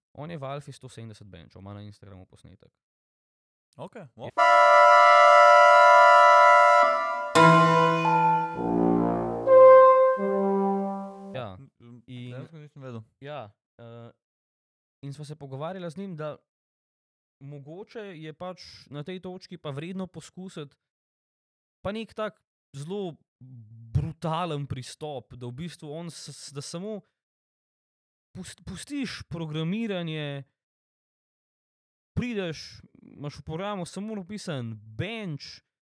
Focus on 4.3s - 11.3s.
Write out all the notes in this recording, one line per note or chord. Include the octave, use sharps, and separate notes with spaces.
D5 E5 F5 B5
E3 B4 C6 F6
A5
A#1
C5
G3